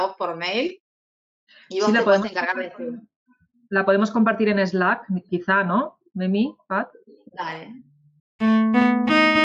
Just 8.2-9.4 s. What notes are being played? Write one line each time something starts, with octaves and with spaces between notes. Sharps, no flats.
A3
B3
D#4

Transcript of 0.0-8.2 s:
vos por mail y vos te podés encargar de esto. La podemos compartir en Slack, quizá, ¿no? de mí, Pat. Dale.